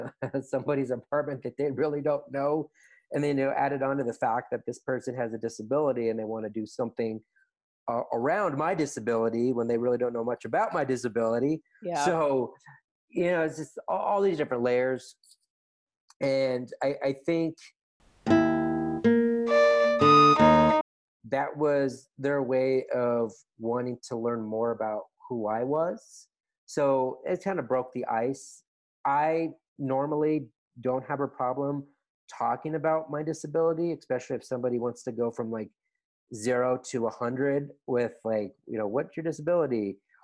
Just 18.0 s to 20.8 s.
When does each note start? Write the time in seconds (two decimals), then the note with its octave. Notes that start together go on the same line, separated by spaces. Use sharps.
18.26 D#2 E4
19.04 A#3
19.49 D5
20.01 D3 D#6
20.39 D#2 D#4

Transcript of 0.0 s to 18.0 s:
somebody's apartment that they really don't know, and then you know added on to the fact that this person has a disability and they want to do something uh, around my disability when they really don't know much about my disability. Yeah. So you know it's just all, all these different layers, and I, I think